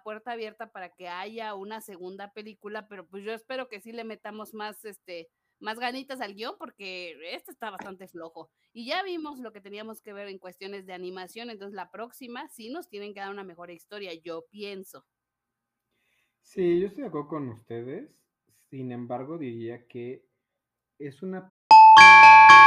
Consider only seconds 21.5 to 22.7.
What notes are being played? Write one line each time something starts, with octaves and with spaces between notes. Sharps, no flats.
A5
C#6 G#6 D7
A5
C#6 G#6 D7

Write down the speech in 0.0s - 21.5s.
puerta abierta para que haya una segunda película, pero pues yo espero que sí le metamos más, este, más ganitas al guion porque este está bastante flojo. Y ya vimos lo que teníamos que ver en cuestiones de animación, entonces la próxima sí nos tienen que dar una mejor historia, yo pienso. Sí, yo estoy de acuerdo con ustedes. Sin embargo, diría que es una